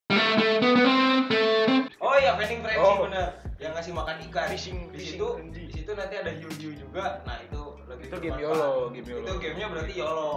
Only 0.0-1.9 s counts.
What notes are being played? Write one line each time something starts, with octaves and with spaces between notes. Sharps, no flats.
G3
A3
A3
B3
B3
C4
A3
C4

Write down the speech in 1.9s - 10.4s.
skip. Oh iya, Finding Frenzy Oh. bener. Yang ngasih makan ikan. Fishing- di situ, di situ nanti ada Yu-Yu juga. Nah itu lebih Itu game. YOLO, game YOLO. Itu gamenya berarti YOLO.